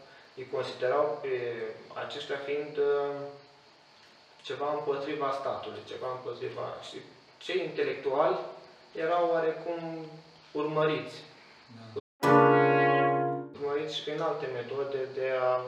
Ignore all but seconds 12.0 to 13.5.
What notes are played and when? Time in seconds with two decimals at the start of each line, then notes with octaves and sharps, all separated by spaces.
12.23 C#3 A#3 C#4 D4 F4 B4